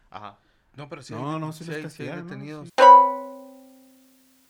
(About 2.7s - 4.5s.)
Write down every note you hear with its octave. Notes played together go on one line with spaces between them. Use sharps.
C4 B4 C#5 B5